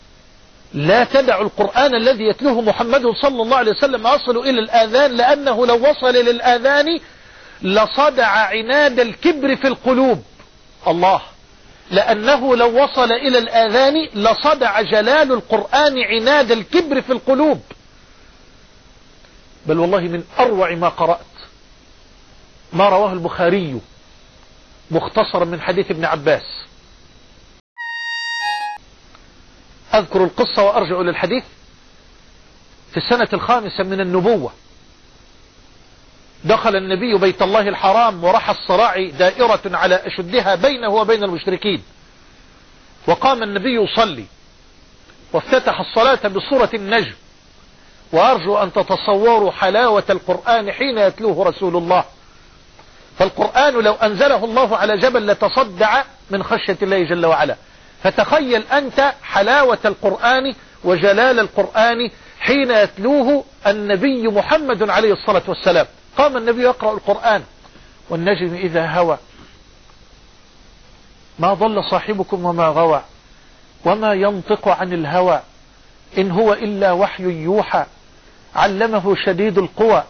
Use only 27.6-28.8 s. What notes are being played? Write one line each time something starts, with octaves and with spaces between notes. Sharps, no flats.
A#5
G#5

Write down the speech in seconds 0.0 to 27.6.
لا تدعوا القرآن الذي يتلوه محمد صلى الله عليه وسلم يصل إلى الآذان لأنه لو وصل للآذان لصدع عناد الكبر في القلوب. الله. لأنه لو وصل إلى الآذان لصدع جلال القرآن عناد الكبر في القلوب. بل والله من أروع ما قرأت. ما رواه البخاري مختصرا من حديث ابن عباس.